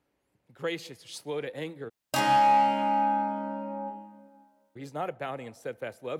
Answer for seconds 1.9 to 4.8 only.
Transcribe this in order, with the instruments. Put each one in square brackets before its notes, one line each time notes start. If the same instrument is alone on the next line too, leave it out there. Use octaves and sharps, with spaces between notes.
[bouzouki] G#3 C#4 D#4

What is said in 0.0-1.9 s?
gracious, or slow to anger.